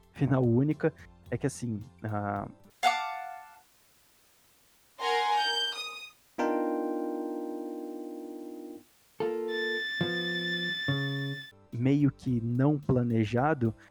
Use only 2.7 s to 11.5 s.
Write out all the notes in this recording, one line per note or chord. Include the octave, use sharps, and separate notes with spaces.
F5 F#5 A5 D6
A#4 F#5 G#5 A#5 C6
G6
D#6
B3 D4 D#4 F4 A#4 G5
A#3 F4 A4
A6
F3 B3
C#3